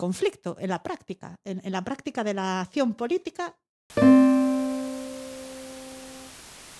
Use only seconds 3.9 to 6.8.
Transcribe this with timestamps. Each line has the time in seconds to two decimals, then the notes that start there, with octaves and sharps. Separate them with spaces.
3.97 C4 D5